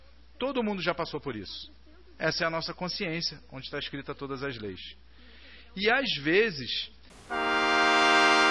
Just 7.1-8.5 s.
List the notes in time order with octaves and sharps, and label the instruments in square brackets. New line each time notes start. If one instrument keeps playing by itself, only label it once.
[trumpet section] A#3 D#4 G4 C5 F5